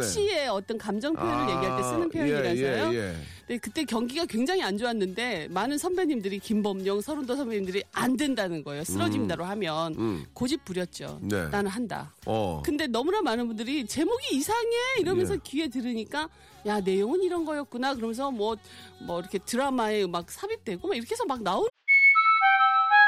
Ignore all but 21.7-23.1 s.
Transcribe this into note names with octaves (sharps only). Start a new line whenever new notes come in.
C#7
E6
G5
E6
G#5